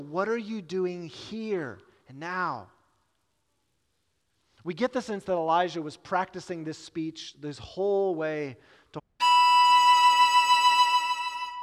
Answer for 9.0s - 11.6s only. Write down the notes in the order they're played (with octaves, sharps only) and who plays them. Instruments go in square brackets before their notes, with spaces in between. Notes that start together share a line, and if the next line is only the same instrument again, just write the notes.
[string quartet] B5 E6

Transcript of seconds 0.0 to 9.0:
what are you doing here and now? We get the sense that Elijah was practicing this speech this whole way to